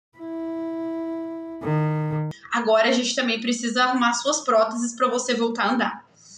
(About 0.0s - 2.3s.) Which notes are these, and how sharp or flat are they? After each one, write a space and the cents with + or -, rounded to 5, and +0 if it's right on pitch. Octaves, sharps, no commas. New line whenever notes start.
E4 -5
D#3 -25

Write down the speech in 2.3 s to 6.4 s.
Agora a gente também precisa arrumar suas próteses para você voltar a andar.